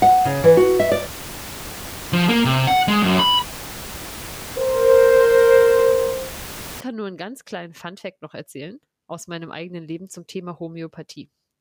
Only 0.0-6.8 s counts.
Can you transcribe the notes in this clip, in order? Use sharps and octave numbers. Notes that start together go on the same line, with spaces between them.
F#5
C#3
E3
F#4
E5
D5
F3
A#3
C3
F#5
G#3
F#2
B5
A#4 C5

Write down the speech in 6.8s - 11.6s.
kann nur einen ganz kleinen Fun-Fact noch erzählen aus meinem eigenen Leben zum Thema Homöopathie.